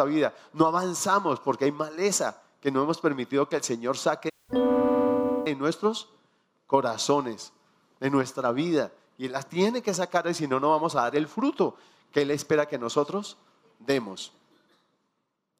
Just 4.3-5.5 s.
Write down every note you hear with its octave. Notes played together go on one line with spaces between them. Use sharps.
B3 C4 D4 B4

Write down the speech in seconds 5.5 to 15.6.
de nuestros corazones, de nuestra vida. Y Él las tiene que sacar, y si no, no vamos a dar el fruto que Él espera que nosotros demos.